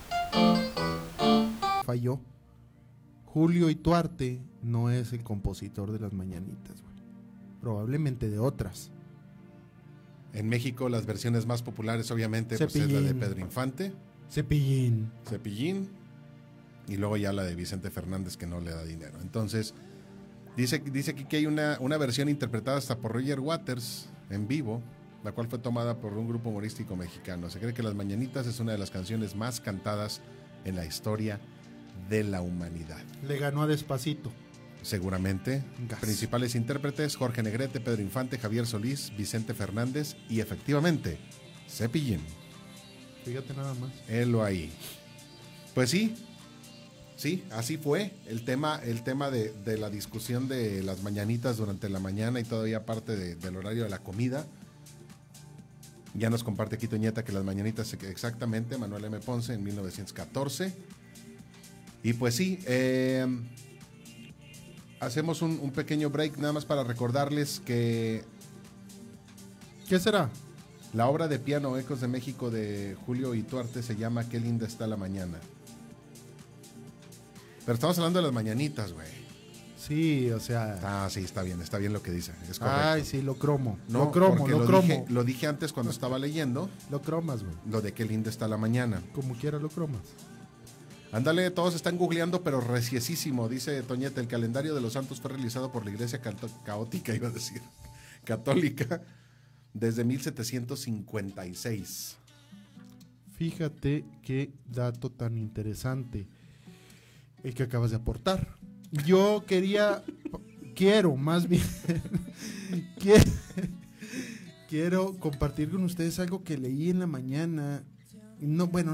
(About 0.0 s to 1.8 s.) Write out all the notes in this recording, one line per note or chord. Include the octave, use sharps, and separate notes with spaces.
F5
F3 A3 D4 D5
C5
E2 B4
D3 A3 D4 F4
G4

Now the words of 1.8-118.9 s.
falló. Julio Ituarte no es el compositor de las mañanitas, güey. Probablemente de otras. En México las versiones más populares obviamente pues, es la de Cepillín. Pedro Infante, Dice, dice aquí que hay una, una versión interpretada hasta por Roger Waters en vivo, la cual fue tomada por un grupo humorístico mexicano. Se cree que Las Mañanitas es una de las canciones más cantadas en la historia de la humanidad. Le ganó a Despacito. Seguramente. Gas. Principales intérpretes, Jorge Negrete, Pedro Infante, Javier Solís, Vicente Fernández y efectivamente, Cepillín. Fíjate nada más. Él ahí. Pues sí, sí, así fue. El tema, el tema de, de la discusión de las mañanitas durante la mañana y todavía parte de- del horario de la comida. Ya nos comparte aquí Toñeta que las mañanitas exactamente, Manuel M. Ponce en 1914. Y pues sí, eh, hacemos un, un pequeño break nada más para recordarles que ¿Qué será? la obra de piano Ecos de México de Julio Ituarte se llama Qué linda está la mañana. Pero estamos hablando de las mañanitas, güey. Sí, o sea. Ah, sí, está bien, está bien lo que dice. Es correcto. Ay, sí, lo cromo. No, lo cromo, lo, cromo. dije, lo dije antes cuando estaba leyendo Lo cromas, güey. lo de qué linda está la mañana. Como quiera lo cromas. Ándale, todos están googleando, pero reciesísimo. Dice Toñeta, el calendario de los santos fue realizado por la iglesia caótica, iba a decir, católica, desde 1756. Fíjate qué dato tan interesante el que acabas de aportar. Yo quería, quiero más bien, quiero compartir con ustedes algo que leí en la mañana. No, bueno,